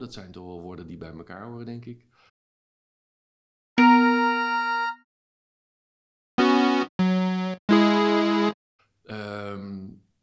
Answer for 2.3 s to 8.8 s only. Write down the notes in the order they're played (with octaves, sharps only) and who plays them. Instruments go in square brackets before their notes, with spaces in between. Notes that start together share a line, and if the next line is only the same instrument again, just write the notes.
[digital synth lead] B3 [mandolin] A#4 [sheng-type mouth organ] A#5 F6
[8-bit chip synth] B3 C#4 F#4
F#3
G#3 E4 G#4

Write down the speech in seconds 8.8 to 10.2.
Um,